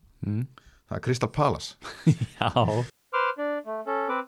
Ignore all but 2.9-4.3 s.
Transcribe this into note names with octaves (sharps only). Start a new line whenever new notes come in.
B4 C5 C6 D6 F6
D4
A3
C#4 A4
C4 B4 D6